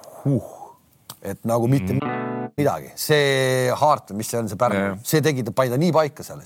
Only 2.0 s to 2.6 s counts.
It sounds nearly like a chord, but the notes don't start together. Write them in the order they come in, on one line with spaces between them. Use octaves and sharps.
D3 B2 B3 A3